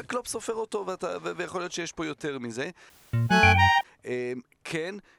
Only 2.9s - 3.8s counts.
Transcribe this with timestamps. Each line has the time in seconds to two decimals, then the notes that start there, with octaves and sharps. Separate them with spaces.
3.13 A#2
3.31 F#3 A3 G#5 F#6
3.43 F#2 G5
3.58 A#5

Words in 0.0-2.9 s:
קלופ סופר אותו, ואתה, ו- ויכול להיות שיש פה יותר מזה.